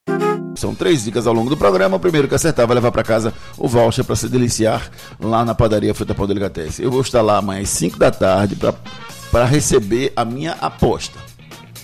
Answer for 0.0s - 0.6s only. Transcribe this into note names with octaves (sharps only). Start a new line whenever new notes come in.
E3 G3 C4 F4 G4
G#4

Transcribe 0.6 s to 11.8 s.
São três dicas ao longo do programa. O primeiro que acertar vai levar para casa o voucher para se deliciar lá na padaria Fruta Pão Delicatessen. Eu vou estar lá amanhã às 5 da tarde para receber a minha aposta.